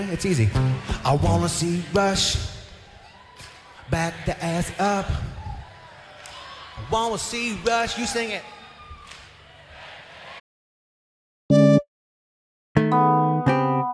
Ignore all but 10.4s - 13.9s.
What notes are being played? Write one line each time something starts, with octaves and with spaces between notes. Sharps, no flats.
D3 G#3 C#4 D5
D#3 A3
B3
C#3 C4 G4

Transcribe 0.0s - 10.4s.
It's easy. I wanna see Rush. Back the ass up. I wanna see Rush. You sing it.